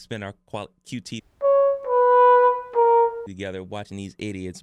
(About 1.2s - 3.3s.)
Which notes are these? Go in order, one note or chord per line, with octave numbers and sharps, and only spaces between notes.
C#5
B4
A#4